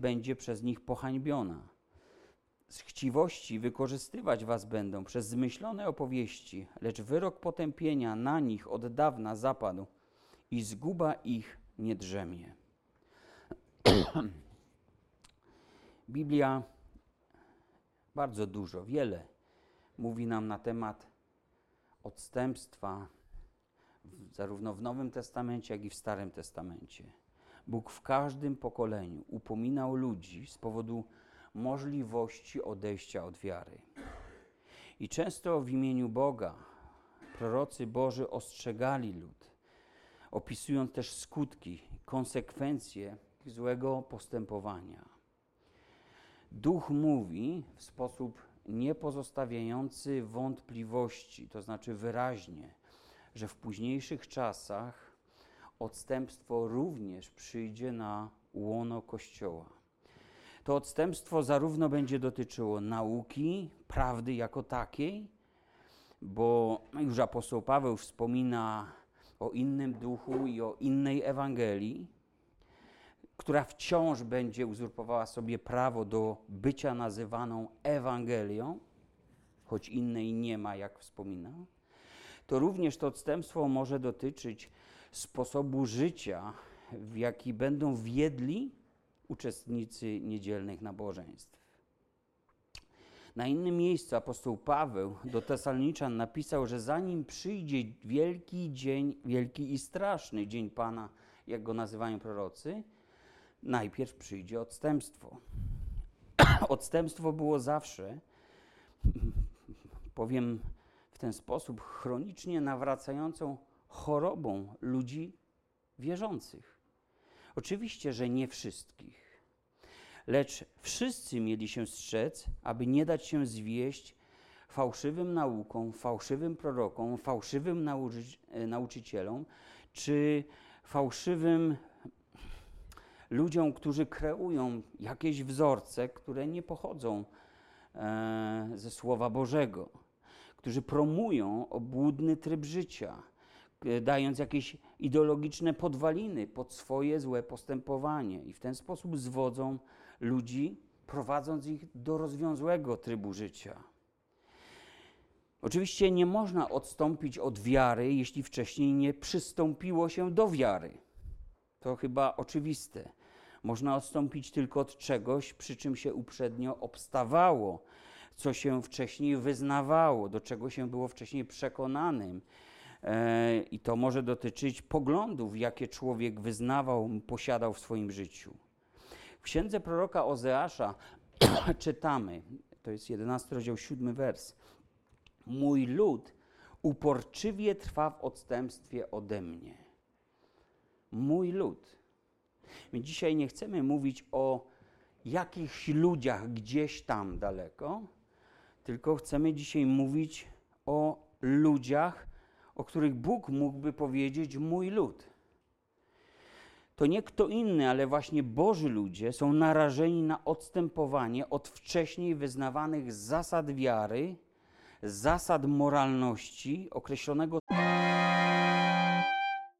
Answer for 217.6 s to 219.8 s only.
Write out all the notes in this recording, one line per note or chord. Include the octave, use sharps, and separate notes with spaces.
F3 C#4 F4 D#5 G5 G#5 B5